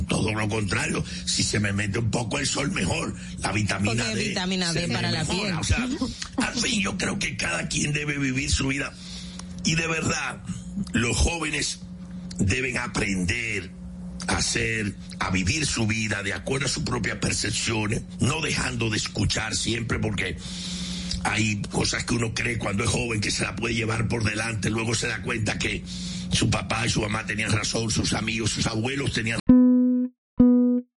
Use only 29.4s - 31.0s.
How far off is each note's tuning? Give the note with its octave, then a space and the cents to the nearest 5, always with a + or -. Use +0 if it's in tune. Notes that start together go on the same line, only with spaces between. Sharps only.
B3 +20
B3 -5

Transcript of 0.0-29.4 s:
todo lo contrario, si se me mete un poco el sol, mejor, la vitamina Porque D. vitamina D para la piel. O sea, al fin yo creo que cada quien debe vivir su vida y de verdad, los jóvenes deben aprender hacer, a vivir su vida de acuerdo a sus propias percepciones, no dejando de escuchar siempre porque hay cosas que uno cree cuando es joven que se la puede llevar por delante, luego se da cuenta que su papá y su mamá tenían razón, sus amigos, sus abuelos tenían